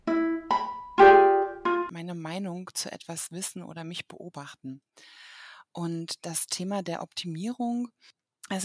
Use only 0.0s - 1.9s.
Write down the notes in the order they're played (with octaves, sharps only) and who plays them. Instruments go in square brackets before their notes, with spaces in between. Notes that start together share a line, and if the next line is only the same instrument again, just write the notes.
[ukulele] E4
B5
F4 G4 G#4 D5
F4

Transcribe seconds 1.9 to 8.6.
meine Meinung zu etwas wissen oder mich beobachten. Und das Thema der Optimierung es